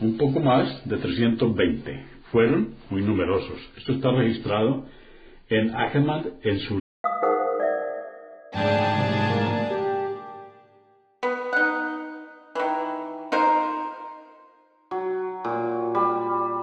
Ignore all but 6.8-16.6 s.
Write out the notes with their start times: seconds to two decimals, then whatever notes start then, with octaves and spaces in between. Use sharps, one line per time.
7.04 F5 D#6
7.22 D#4 G#4 A#4 C5 F#5 D#6
7.60 D5 E5
8.55 D2 G#2 D4 G#4 G5 A5
8.97 C3
9.29 A#3
9.70 G4
11.23 B3
11.53 D#4 F#5
12.55 D#3 E3
13.32 D#4 F4 A#4 C5
14.91 F#3
15.44 A#2
15.95 G3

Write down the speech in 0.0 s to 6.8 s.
un poco más de 320. Fueron muy numerosos. Esto está registrado en Ahmad en su